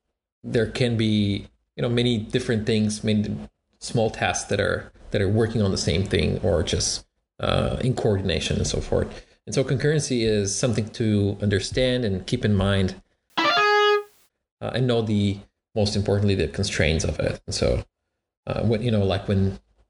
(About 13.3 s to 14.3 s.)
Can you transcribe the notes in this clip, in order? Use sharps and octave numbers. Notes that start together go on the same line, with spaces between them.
E4
D5
F5
G#4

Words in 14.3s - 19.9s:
uh, and know the most importantly the constraints of it. And so uh, when you know like when